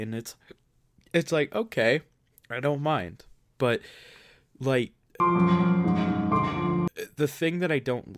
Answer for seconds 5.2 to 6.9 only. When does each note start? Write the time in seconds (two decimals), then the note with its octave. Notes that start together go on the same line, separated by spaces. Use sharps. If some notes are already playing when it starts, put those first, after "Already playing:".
Already playing: F3 C6 D6
5.35 F#2
5.60 F#2
5.84 G#2
6.08 G#2
6.31 D2 C6 D6
6.56 F3